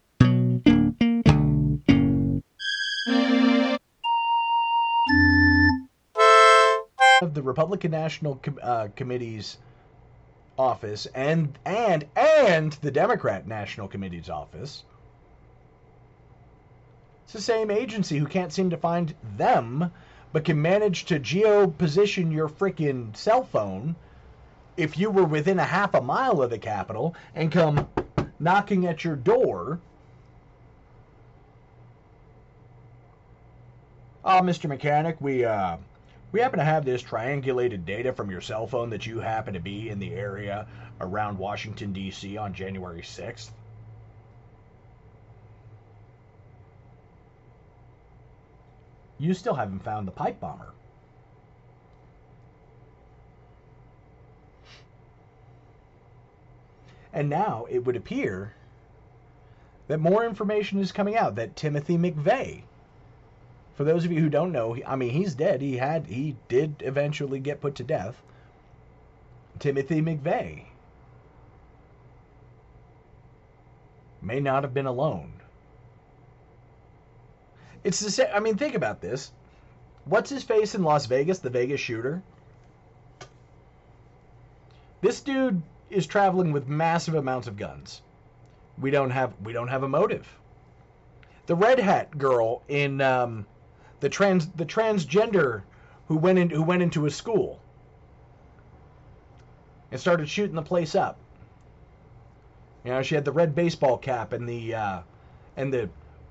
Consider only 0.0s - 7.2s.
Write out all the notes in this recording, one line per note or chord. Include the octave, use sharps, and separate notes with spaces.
B2 F#3
D1 A#3 D4
A#3
B1 F#2 D3 A3
F#1 A2 A#3 C#4
G6 G#6
A#3 C4 D5
A#5
F2 D4 A6
A4 C5 E5
C5 G5 C6